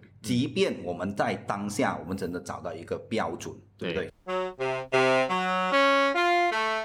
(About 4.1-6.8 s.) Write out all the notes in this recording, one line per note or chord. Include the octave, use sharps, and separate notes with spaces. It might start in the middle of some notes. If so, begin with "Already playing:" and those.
F#3
C3
C3
F#3
C#4
F4
A3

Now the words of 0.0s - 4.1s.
即便我们在当下我们真的找到一个标准，对不对？